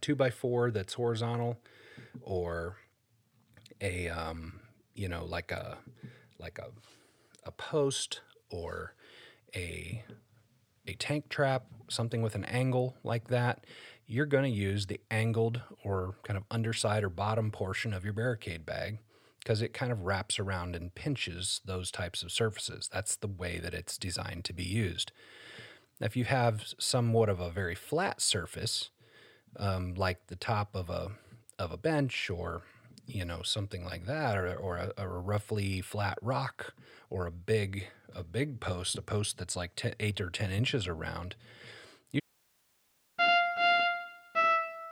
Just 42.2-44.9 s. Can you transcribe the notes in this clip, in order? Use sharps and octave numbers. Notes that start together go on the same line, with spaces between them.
F5
F5
E5